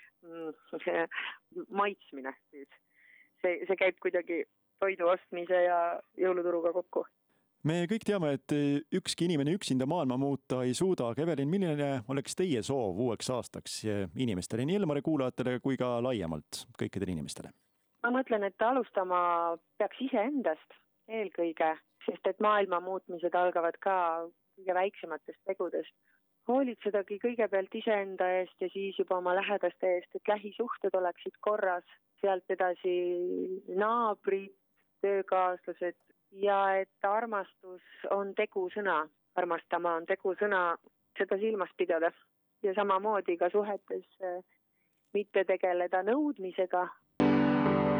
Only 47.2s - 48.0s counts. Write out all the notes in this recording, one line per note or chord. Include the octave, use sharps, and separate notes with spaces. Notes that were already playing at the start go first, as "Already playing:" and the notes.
Already playing: E2 D3 G3 B3 D4
E2 D3 G3